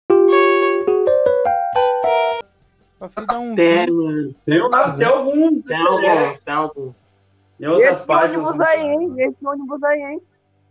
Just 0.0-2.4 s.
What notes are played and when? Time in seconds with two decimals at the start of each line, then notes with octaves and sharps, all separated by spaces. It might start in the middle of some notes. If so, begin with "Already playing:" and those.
0.10 F4 G4
0.30 C#5
0.87 F#4 G#4
1.07 C5 D5
1.26 B4 C#5
1.46 F5 G5
1.75 B4 G5 A5
2.04 A#4 E5 F#5